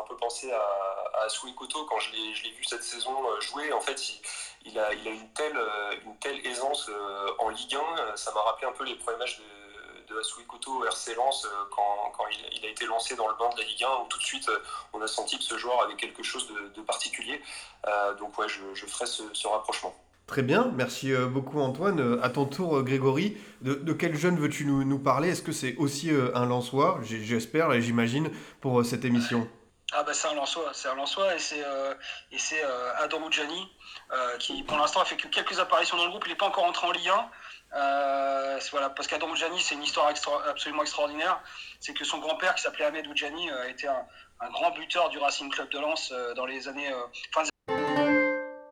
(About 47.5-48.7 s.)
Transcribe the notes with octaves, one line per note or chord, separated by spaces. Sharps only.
C4 A4
D4
C4
D4
C5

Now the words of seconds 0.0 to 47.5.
un peu penser à, à Koto quand je l'ai vu cette saison jouer. En fait, il, a, il a une, telle, une telle aisance en Ligue 1. Ça m'a rappelé un peu les premiers matchs de de de Assoui Koto au RC Lens quand, quand il, a été lancé dans le banc de la Ligue 1, où tout de suite on a senti que ce joueur avait quelque chose de, particulier. donc ouais, je, ferai ce, rapprochement. Très bien, merci beaucoup Antoine. À ton tour, Grégory, de, quel jeune veux-tu nous, nous parler? Est-ce que c'est aussi un Lensois? J'espère et j'imagine pour cette émission. Ah bah c'est un Lensois, c'est un Lensois et c'est euh, et c'est euh, Adam Oudjani euh, qui pour l'instant a fait que quelques apparitions dans le groupe, il n'est pas encore entré en Ligue 1. Euh, voilà, parce qu'Adam Oudjani c'est une histoire absolument extraordinaire. C'est que son grand-père qui s'appelait Ahmed Oudjani a été un, un grand buteur du Racing Club de Lens euh, dans les années euh, fin des